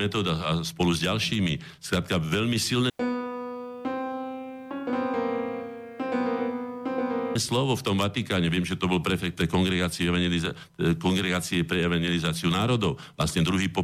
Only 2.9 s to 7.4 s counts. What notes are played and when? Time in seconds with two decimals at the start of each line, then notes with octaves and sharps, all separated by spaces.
2.99 B3
3.85 C4
4.71 C#4
4.87 B3
4.93 C4
5.14 A#3
6.00 C4
6.12 B3
6.26 A#3
6.38 B3
6.85 C4
6.98 B3
7.10 A#3